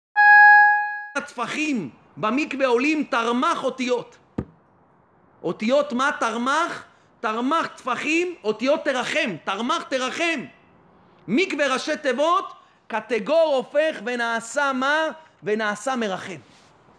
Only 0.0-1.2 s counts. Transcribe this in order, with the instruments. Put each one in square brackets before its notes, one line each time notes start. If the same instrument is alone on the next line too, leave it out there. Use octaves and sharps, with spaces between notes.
[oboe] G#5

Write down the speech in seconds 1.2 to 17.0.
הטפחים במקווה עולים תרמח אותיות. אותיות מה תרמח? תרמח טפחים, אותיות תרחם, תרמח תרחם. מקווה ראשי תיבות, קטגור הופך ונעשה מה? ונעשה מרחם.